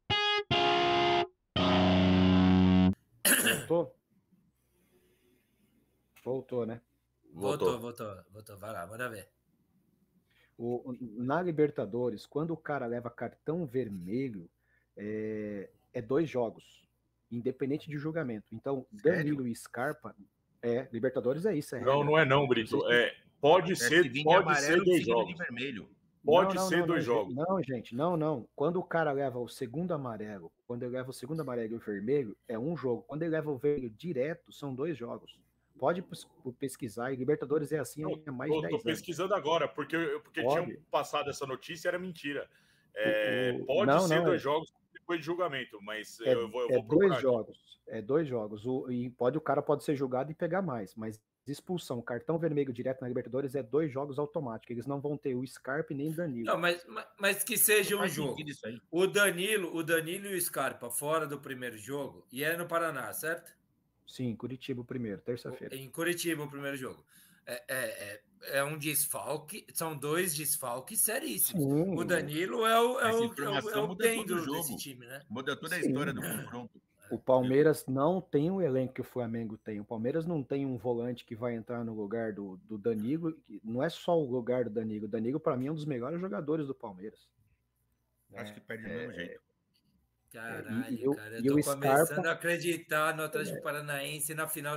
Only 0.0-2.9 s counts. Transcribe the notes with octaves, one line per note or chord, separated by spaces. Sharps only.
G#4
F4 G#4
F#2 D#5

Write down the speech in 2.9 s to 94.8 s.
Voltou? Voltou, né? Voltou, voltou, voltou. Vai lá, bora ver. O, na Libertadores, quando o cara leva cartão vermelho, é, é dois jogos, independente de julgamento. Então, Danilo e Scarpa, é, Libertadores é isso. É não, não é não, Brito. É, Pode é, ser, pode amarelo, ser dois jogos. vermelho. Pode não, não, ser não, dois jogos. Não, gente, não, não. Quando o cara leva o segundo amarelo, quando ele leva o segundo amarelo e o vermelho, é um jogo. Quando ele leva o vermelho direto, são dois jogos. Pode pesquisar, e Libertadores é assim há mais de 10 anos. Estou pesquisando agora, porque, porque tinham passado essa notícia, era mentira. É, o, pode não, ser não, dois é... jogos depois de julgamento, mas é, eu vou, eu é vou dois jogos. É dois jogos. O, e pode o cara pode ser julgado e pegar mais, mas expulsão, cartão vermelho direto na Libertadores é dois jogos automáticos. Eles não vão ter o Scarpa nem o Danilo. Não, mas, mas que seja um jogo. O Danilo, o Danilo e o Scarpa fora do primeiro jogo e é no Paraná, certo? Sim, Curitiba o primeiro, terça-feira. Em Curitiba o primeiro jogo. É, é, é, é, um desfalque, são dois desfalques seríssimos. Sim. O Danilo é o, é o, é o, é o desse time, né? Muda toda a Sim. história do confronto. O Palmeiras não tem o elenco que o Flamengo tem. O Palmeiras não tem um volante que vai entrar no lugar do, do Danilo. Não é só o lugar do Danilo. O Danilo, para mim, é um dos melhores jogadores do Palmeiras. Acho é, que perde do mesmo jeito. Caralho, e, cara, eu tô começando Scarpa, a acreditar no Atlético é, Paranaense na final